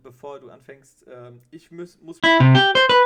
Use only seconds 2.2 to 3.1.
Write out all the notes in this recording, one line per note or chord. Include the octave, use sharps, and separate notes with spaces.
E4
C3
G4
C5
B4